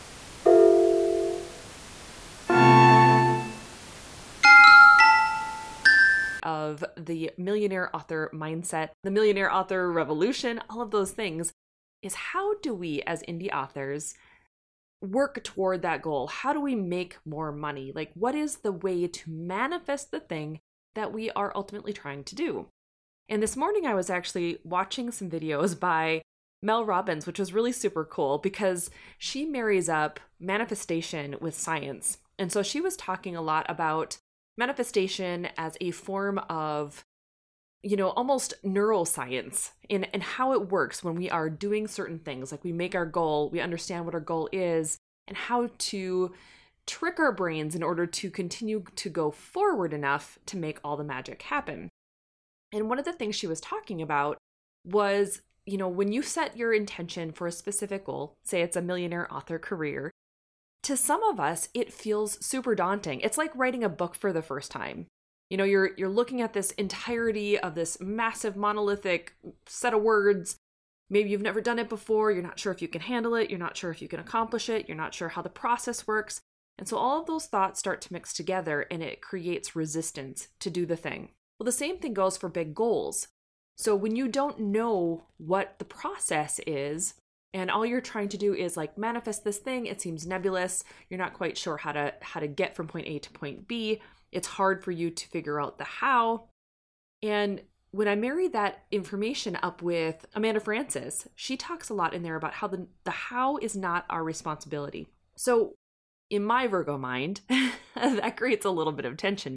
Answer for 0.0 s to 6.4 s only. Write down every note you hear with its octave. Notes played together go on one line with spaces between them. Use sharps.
F4 G4 A4 B4 E5 F5
C3 A3 B3 F4 A5 C#6
G#5 F6 C7
E6 F6
A5 B6
G6 A6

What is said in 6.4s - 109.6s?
of the millionaire author mindset, the millionaire author revolution, all of those things, is how do we as indie authors work toward that goal? How do we make more money? Like, what is the way to manifest the thing that we are ultimately trying to do? And this morning I was actually watching some videos by Mel Robbins, which was really super cool because she marries up manifestation with science. And so she was talking a lot about manifestation as a form of you know almost neuroscience in and how it works when we are doing certain things. Like we make our goal we understand what our goal is and how to trick our brains in order to continue to go forward enough to make all the magic happen. And one of the things she was talking about was, you know, when you set your intention for a specific goal, say it's a millionaire author career, to some of us it feels super daunting. It's like writing a book for the first time. You know, you're you're looking at this entirety of this massive monolithic set of words. Maybe you've never done it before, you're not sure if you can handle it, you're not sure if you can accomplish it, you're not sure how the process works. And so all of those thoughts start to mix together and it creates resistance to do the thing. Well, the same thing goes for big goals. So when you don't know what the process is, and all you're trying to do is like manifest this thing, it seems nebulous. You're not quite sure how to how to get from point A to point B. It's hard for you to figure out the how. And when I married that information up with Amanda Frances she talks a lot in there about how the, the how is not our responsibility. So in my Virgo mind, that creates a little bit of tension